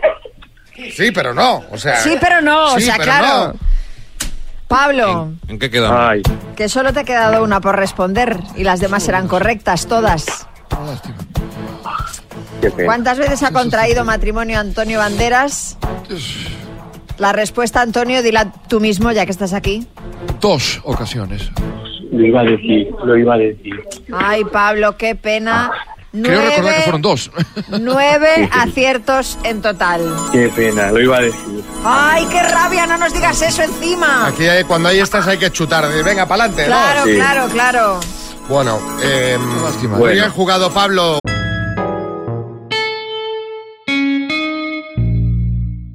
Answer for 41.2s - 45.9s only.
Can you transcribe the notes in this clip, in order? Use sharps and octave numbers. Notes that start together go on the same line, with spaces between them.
A#1 D#2 G#2 E5 G#6
E3 F#3 G3 G#4
A#2
A4
C#4
D#4
A#1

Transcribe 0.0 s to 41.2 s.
Sí, pero no. O sea, Sí, pero no. o sea, claro. no. Pablo, ¿En qué quedamos? que solo te ha quedado una por responder y las demás serán correctas, todas. ¿Cuántas veces ha contraído matrimonio Antonio Banderas? La respuesta, Antonio, dila tú mismo, ya que estás aquí. Dos ocasiones. Lo iba a decir, lo iba a decir. Ay, Pablo, qué pena. Creo recordar que Nueve, fueron dos. nueve aciertos en total. Qué pena, lo iba a decir. Ay, qué rabia, no nos digas eso encima. Aquí hay- cuando hay estas hay que chutar. Venga, pa'lante, ¿no? Claro, claro, claro. Bueno, eh, muy Bueno. bien jugado, Pablo.